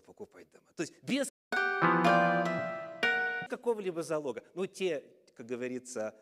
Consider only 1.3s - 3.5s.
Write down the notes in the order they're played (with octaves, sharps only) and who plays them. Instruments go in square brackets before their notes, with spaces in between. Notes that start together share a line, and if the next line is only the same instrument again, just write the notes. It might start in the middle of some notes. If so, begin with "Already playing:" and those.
[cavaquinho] G4 F#5
[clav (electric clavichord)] E3 F3 B3
[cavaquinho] F4 D5 G5
E5
[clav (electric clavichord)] A#4 [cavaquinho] F#5